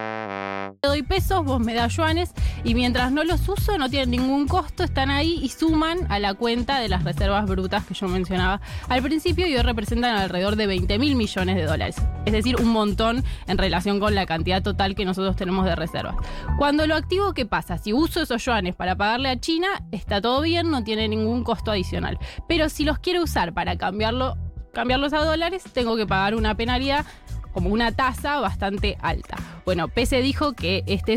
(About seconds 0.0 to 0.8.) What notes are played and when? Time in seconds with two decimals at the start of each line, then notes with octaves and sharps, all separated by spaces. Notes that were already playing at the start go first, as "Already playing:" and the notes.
Already playing: A2
0.26 G2